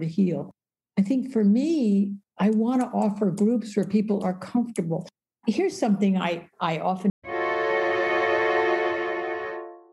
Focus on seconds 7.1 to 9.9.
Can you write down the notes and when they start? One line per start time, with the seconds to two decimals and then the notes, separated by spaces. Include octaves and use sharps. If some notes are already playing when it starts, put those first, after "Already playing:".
7.28 F4 F#4 A4 C#5 D#5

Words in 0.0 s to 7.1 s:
to heal. I think for me, I want to offer groups where people are comfortable. Here's something I, I often